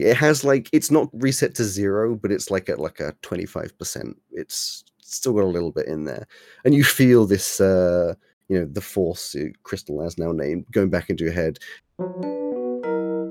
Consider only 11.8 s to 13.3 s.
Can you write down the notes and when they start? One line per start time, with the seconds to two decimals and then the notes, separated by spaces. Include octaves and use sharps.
11.99 F3 F#3
12.23 D4 B4
12.52 B3 F#4
12.83 F#3 E4 A#4 D#5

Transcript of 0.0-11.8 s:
It has like it's not reset to zero but it's like at like a 25% it's still got a little bit in there. And you feel this uh you know the force uh, crystal as now named going back into your head.